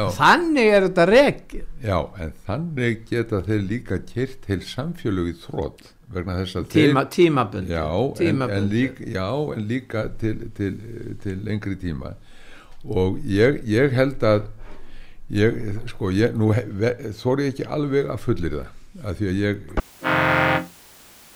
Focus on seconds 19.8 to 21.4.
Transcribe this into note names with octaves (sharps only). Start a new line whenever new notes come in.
F2 C3 D#3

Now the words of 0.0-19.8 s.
þannig er þetta reggin Já, en þannig geta þeir líka kert til samfélög í þrótt vegna þess að Tíma, þeir tímabundi já, líka, já, en líka til, til, til lengri tíma og ég, ég held að ég, sko, ég, nú þóri ég ekki alveg að fullir það af því að ég